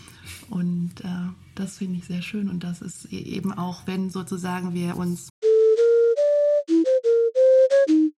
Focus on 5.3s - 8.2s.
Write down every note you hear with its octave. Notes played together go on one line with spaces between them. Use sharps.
A4
A#4
D5
E4
C5
A#4
C5
C#5
D#4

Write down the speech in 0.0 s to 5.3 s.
Und äh, das finde ich sehr schön. Und das ist e-, eben auch, wenn sozusagen wir uns